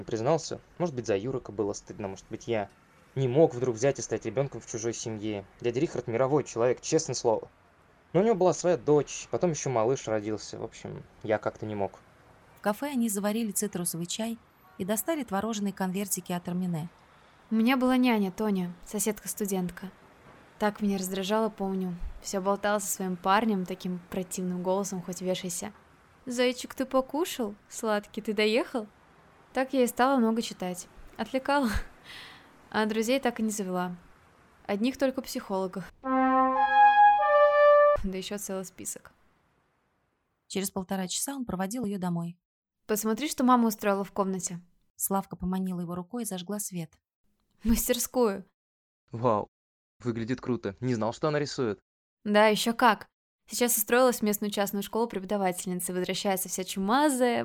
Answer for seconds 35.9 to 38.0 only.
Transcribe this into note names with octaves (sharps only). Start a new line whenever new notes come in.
C4
G#5
D5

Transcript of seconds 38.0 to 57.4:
да еще целый список. Через полтора часа он проводил ее домой. «Посмотри, что мама устроила в комнате». Славка поманила его рукой и зажгла свет. «Мастерскую». Вау, выглядит круто. Не знал, что она рисует. Да, еще как. Сейчас устроилась в местную частную школу преподавательницы, возвращается вся чумазая,